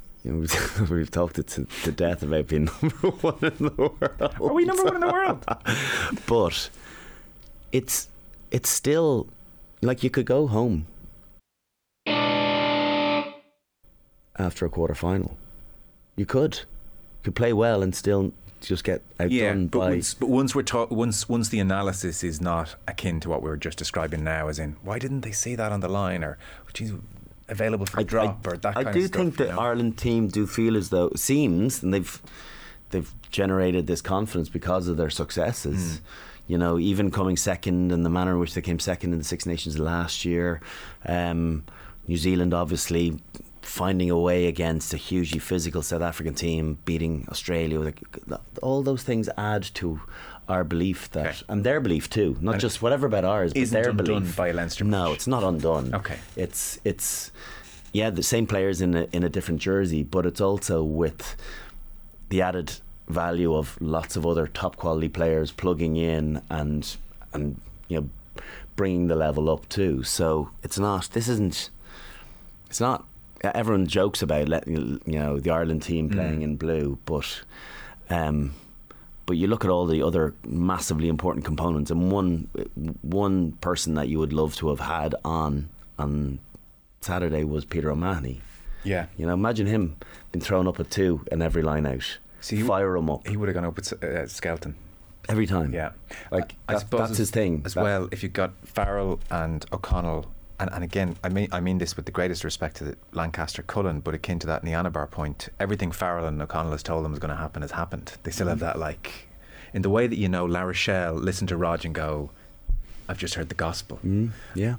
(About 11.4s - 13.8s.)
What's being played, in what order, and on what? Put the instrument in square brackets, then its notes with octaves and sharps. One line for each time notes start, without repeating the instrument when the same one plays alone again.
[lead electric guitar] G#3 D4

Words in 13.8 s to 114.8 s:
after a quarter final. You could. You could play well and still just get outdone yeah, but by once, but once we're ta- once once the analysis is not akin to what we were just describing now, as in why didn't they say that on the line or geez, available for I, drop I, or that I kind do of stuff. think you the know? Ireland team do feel as though it seems, and they've they've generated this confidence because of their successes. Hmm. You know, even coming second and the manner in which they came second in the Six Nations last year. Um, New Zealand obviously finding a way against a hugely physical South African team, beating Australia. All those things add to our belief that, Okay. and their belief too, not And just whatever about ours, but their undone belief. by Leinster No, it's not undone. Okay. It's it's yeah, the same players in a in a different jersey, but it's also with the added value of lots of other top quality players plugging in and and you know bringing the level up too. So it's not. This isn't. It's not. Everyone jokes about letting you know the Ireland team playing in blue, but. Um, but you look at all the other massively important components, and one one person that you would love to have had on on Saturday was Peter O'Mahony. Yeah, You know, imagine him being thrown up at two and every line out. See, he- Fire him up he would have gone up with uh, Skelton. every time. Yeah, like I that- suppose that's his thing. as That- well. If you've got Farrell and O'Connell, and, and again, I mean I mean this with the greatest respect to the Lancaster Cullen, but akin to that Nienaber point, everything Farrell and O'Connell has told them is going to happen has happened. They still have that like in the way that you know La Rochelle listen to Rog and go. I've just heard the gospel. Mm, yeah.